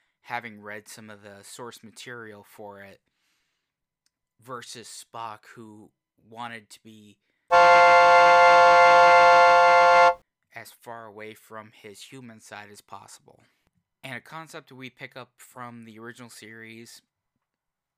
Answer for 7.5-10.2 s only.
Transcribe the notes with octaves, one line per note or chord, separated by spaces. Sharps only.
C5 F5 A5 C#6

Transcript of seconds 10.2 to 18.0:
as far away from his human side as possible. And a concept we pick up from the original series